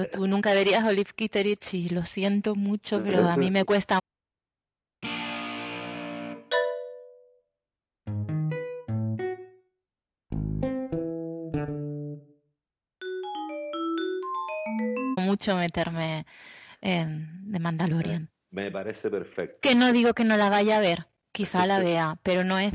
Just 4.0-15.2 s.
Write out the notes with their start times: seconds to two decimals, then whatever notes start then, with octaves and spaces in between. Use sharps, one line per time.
5.04 A#3 D4
6.51 B4 D5 E5 B5 A6
8.07 G#2
8.29 D#3
8.51 B4
8.88 A2
9.19 F#4
10.32 G#1
10.63 C4
10.92 E3
11.54 D3
11.68 D3
13.01 F#4
13.23 G#5
13.35 D#4
13.49 D5
13.73 E4
13.98 F#4
14.23 C6
14.35 A5
14.48 D#5
14.66 A3
14.79 B4
14.97 C4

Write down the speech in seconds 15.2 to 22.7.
mucho meterme en de Mandalorian. Me parece perfecto. Que no digo que no la vaya a ver, quizá la vea, pero no es